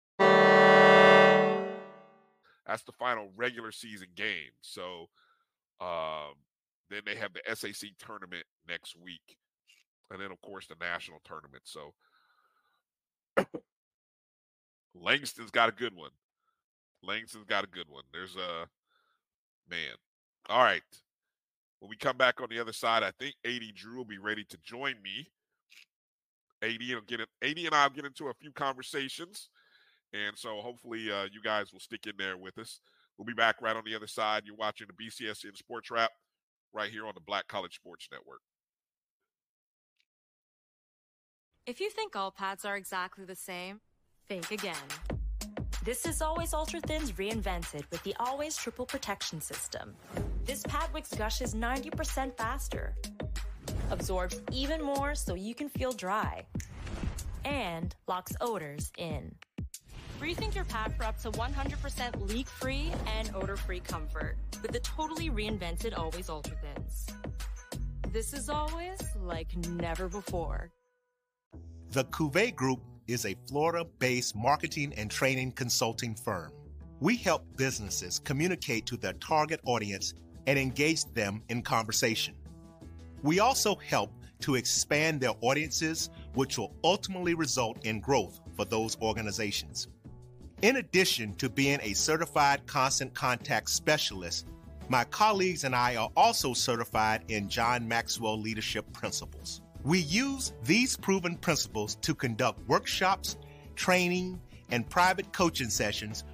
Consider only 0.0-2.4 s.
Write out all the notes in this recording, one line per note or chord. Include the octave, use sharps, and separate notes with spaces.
D#3 F#3 G3 A3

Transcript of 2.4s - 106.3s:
That's the final regular season game. So um, then they have the SAC tournament next week. And then, of course, the national tournament. So Langston's got a good one. Langston's got a good one. There's a man. All right. When we come back on the other side, I think AD Drew will be ready to join me. AD will get it. AD and I will get into a few conversations, and so hopefully uh, you guys will stick in there with us. We'll be back right on the other side. You're watching the BCSN Sports Wrap right here on the Black College Sports Network. If you think all pads are exactly the same, think again. This is Always Ultra Thins reinvented with the Always Triple Protection System. This pad wicks gushes 90% faster, absorbs even more so you can feel dry, and locks odors in. Rethink your pad for up to 100% leak-free and odor-free comfort with the totally reinvented Always Ultra Thins. This is always like never before. The Cuvée Group is a Florida based marketing and training consulting firm. We help businesses communicate to their target audience and engage them in conversation. We also help to expand their audiences, which will ultimately result in growth for those organizations. In addition to being a certified constant contact specialist, my colleagues and I are also certified in John Maxwell Leadership Principles. We use these proven principles to conduct workshops, training, and private coaching sessions